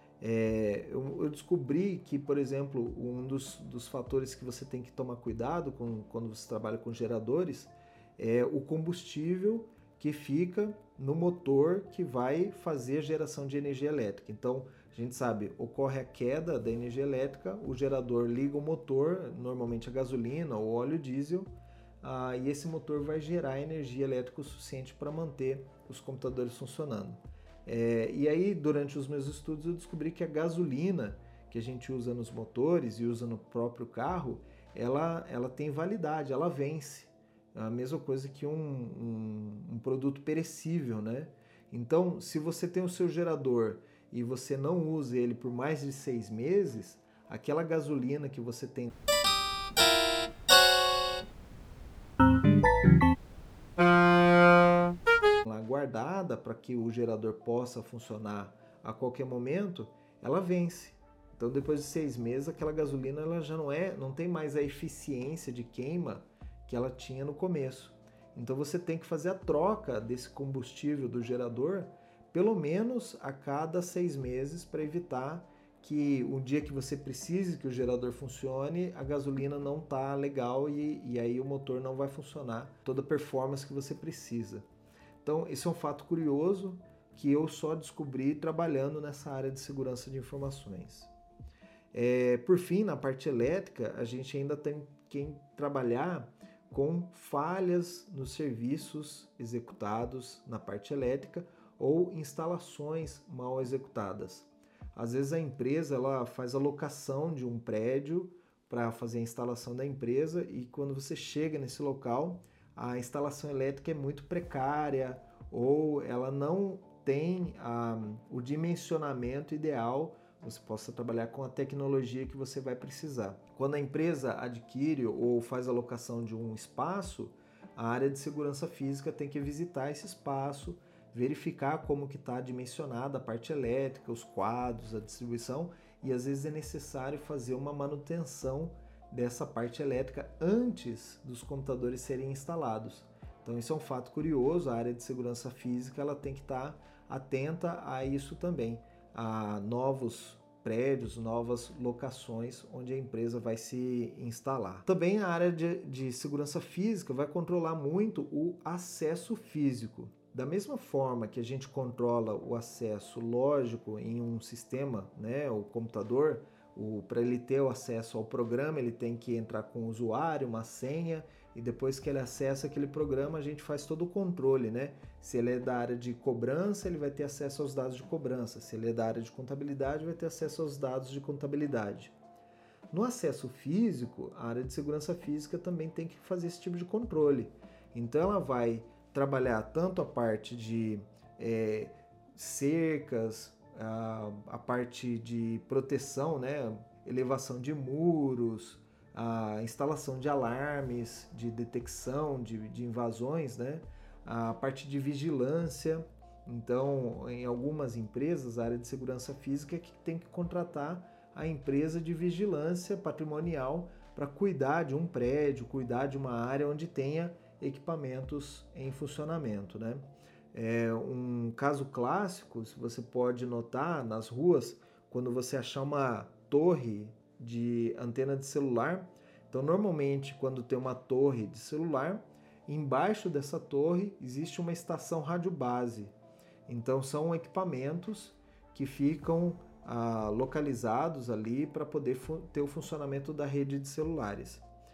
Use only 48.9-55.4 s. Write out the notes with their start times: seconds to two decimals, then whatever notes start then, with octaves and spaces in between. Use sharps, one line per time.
49.08 D5 B5
49.24 G4 D#6
49.77 E4 F4 A#4 G5
50.49 F#4 G#4 C5 C#5 F#5 A#5
52.20 E2 A2 C4 A#5 E6 F#6
52.43 G#2 D3 G3 G#3 D4
52.63 A1 B4 A5 A#5 A6 B6
52.84 D#2 C#3 E3 F#3
53.01 E2 C4 A5 C#6 B6
53.79 F3
55.06 A#4
55.22 G#4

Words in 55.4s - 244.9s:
lá guardada para que o gerador possa funcionar a qualquer momento, ela vence. Então, depois de seis meses, aquela gasolina ela já não é, não tem mais a eficiência de queima que ela tinha no começo. Então, você tem que fazer a troca desse combustível do gerador pelo menos a cada seis meses para evitar que o dia que você precise que o gerador funcione, a gasolina não está legal e, e aí o motor não vai funcionar toda a performance que você precisa. Então, esse é um fato curioso que eu só descobri trabalhando nessa área de segurança de informações. É, por fim, na parte elétrica, a gente ainda tem que trabalhar com falhas nos serviços executados na parte elétrica ou instalações mal executadas. Às vezes a empresa ela faz a locação de um prédio para fazer a instalação da empresa e quando você chega nesse local, a instalação elétrica é muito precária ou ela não tem ah, o dimensionamento ideal você possa trabalhar com a tecnologia que você vai precisar. Quando a empresa adquire ou faz a locação de um espaço, a área de segurança física tem que visitar esse espaço, verificar como que está dimensionada a parte elétrica, os quadros, a distribuição e às vezes é necessário fazer uma manutenção dessa parte elétrica antes dos computadores serem instalados. Então isso é um fato curioso, a área de segurança física ela tem que estar tá atenta a isso também, a novos prédios, novas locações onde a empresa vai se instalar. Também a área de, de segurança física vai controlar muito o acesso físico. Da mesma forma que a gente controla o acesso lógico em um sistema, né, o computador, para ele ter o acesso ao programa, ele tem que entrar com o usuário, uma senha, e depois que ele acessa aquele programa, a gente faz todo o controle, né? Se ele é da área de cobrança, ele vai ter acesso aos dados de cobrança. Se ele é da área de contabilidade, vai ter acesso aos dados de contabilidade. No acesso físico, a área de segurança física também tem que fazer esse tipo de controle. Então ela vai trabalhar tanto a parte de é, cercas, a, a parte de proteção, né? elevação de muros, a instalação de alarmes, de detecção de, de invasões, né? a parte de vigilância. Então, em algumas empresas, a área de segurança física é que tem que contratar a empresa de vigilância patrimonial para cuidar de um prédio, cuidar de uma área onde tenha equipamentos em funcionamento. Né? É um caso clássico, se você pode notar nas ruas, quando você achar uma torre de antena de celular. Então, normalmente, quando tem uma torre de celular, embaixo dessa torre existe uma estação rádio base. Então, são equipamentos que ficam ah, localizados ali para poder ter o funcionamento da rede de celulares.